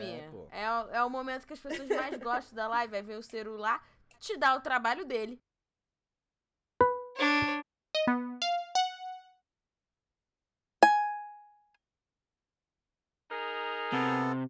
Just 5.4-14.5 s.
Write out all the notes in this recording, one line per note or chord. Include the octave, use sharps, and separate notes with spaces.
B4
D4 C#5
D#5
B3
F5
F#5
G#5
D#4 G#4 A#4
C3 B3 A4